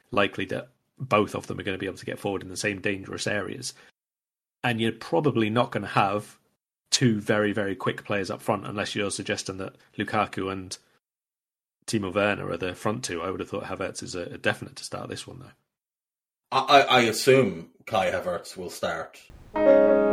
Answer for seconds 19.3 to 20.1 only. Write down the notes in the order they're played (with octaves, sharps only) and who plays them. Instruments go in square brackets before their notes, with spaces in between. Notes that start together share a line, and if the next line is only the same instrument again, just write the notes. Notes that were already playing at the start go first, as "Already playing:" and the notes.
[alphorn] G#3 [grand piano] D#4
[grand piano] C#4
C#4